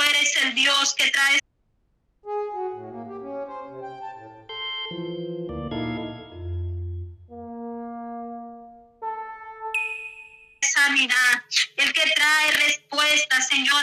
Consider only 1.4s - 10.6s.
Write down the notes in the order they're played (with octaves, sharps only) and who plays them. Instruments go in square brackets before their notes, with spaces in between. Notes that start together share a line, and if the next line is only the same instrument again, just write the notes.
[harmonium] G#4
F#4
A2
A#3
G4
C#4
C5
C3
G5
A5
A2
[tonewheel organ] A4 C6 G6
E3 F3
D2 A#3 D5
A#2 D#4 E4 A4 F5 G#6
[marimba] F2
[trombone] A#3
A4
[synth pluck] D#7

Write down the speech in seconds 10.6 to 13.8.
sanidad, el que trae respuesta, Señor,